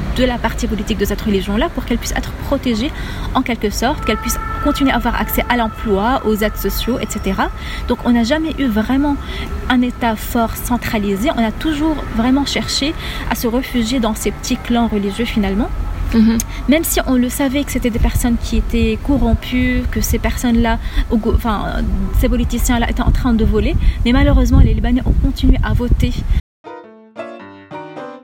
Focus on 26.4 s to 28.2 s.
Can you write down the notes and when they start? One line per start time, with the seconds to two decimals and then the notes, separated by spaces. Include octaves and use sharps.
26.64 D#4 F4 A#4 B4
26.84 A3
27.16 A#3 D4 F4 C#5 E5 E7
27.40 G2
27.71 D#3 D4 F#4 A#5 D7
27.96 B3 C4 D4 B4 C5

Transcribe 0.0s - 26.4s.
de la partie politique de cette religion-là pour qu'elle puisse être protégée en quelque sorte, qu'elle puisse continuer à avoir accès à l'emploi, aux aides sociaux, etc. Donc on n'a jamais eu vraiment un État fort centralisé, on a toujours vraiment cherché à se réfugier dans ces petits clans religieux finalement. Mhm. Même si on le savait que c'était des personnes qui étaient corrompues, que ces personnes-là, enfin, ces politiciens-là étaient en train de voler, mais malheureusement, les Libanais ont continué à voter